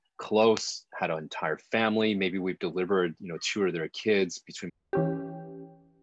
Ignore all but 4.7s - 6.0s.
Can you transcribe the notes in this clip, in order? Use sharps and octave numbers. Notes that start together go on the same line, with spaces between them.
E3 C#4 G4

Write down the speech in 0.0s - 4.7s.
close, had an entire family, maybe we've delivered, you know, two of their kids between